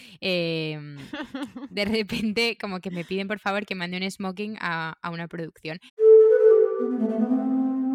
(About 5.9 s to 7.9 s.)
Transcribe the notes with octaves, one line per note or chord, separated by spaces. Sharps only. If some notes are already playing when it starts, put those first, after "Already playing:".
A4
A4
B4
A4
G4
B3
B3
A3
A3
B3
C4